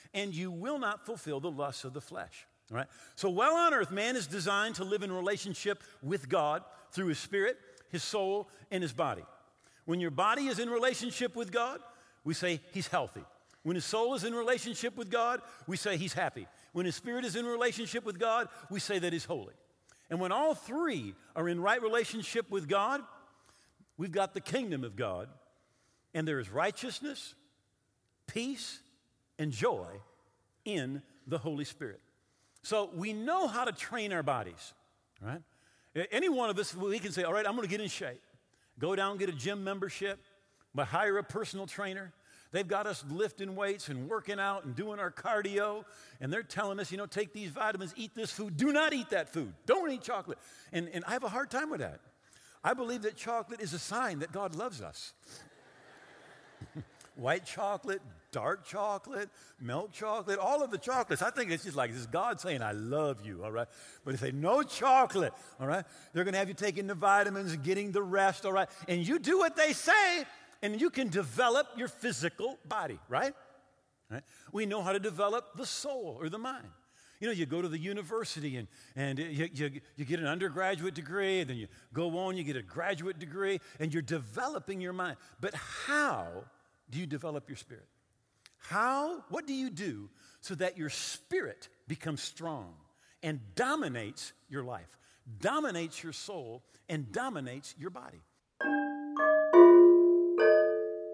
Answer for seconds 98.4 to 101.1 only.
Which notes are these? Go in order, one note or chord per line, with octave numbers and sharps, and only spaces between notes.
D4 D5
D#5 D6
F4 F#4 G#4 C5 E5
A4 C#5 D#5